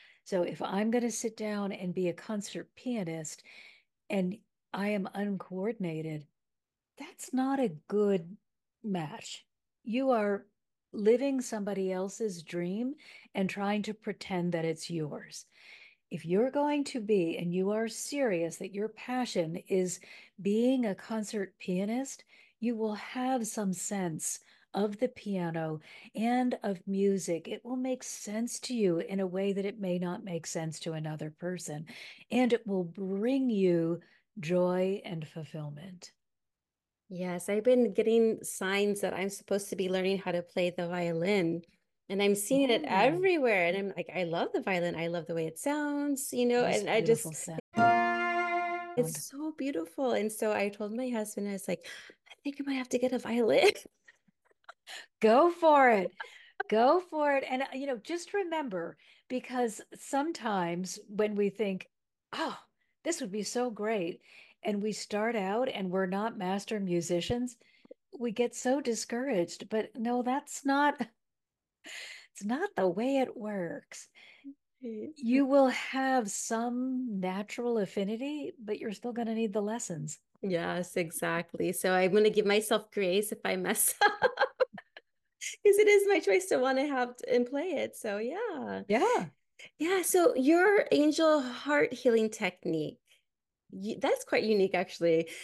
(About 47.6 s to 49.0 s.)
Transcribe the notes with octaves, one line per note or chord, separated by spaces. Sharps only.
A#3 F4 F5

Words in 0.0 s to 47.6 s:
So if I'm going to sit down and be a concert pianist and I am uncoordinated, that's not a good match. You are living somebody else's dream and trying to pretend that it's yours. If you're going to be and you are serious that your passion is being a concert pianist, you will have some sense of the piano and of music. It will make sense to you in a way that it may not make sense to another person. And it will bring you joy and fulfillment. Yes, I've been getting signs that I'm supposed to be learning how to play the violin. And I'm seeing it everywhere. And I'm like, I love the violin. I love the way it sounds, you know, and I just, sound.